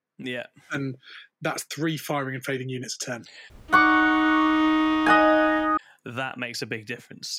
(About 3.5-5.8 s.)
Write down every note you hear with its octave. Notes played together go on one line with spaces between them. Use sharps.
D#4 F#5 C#6 D6
D#5 F#5 G#5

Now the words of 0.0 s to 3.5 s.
Yeah, and that's three firing and fading units a turn.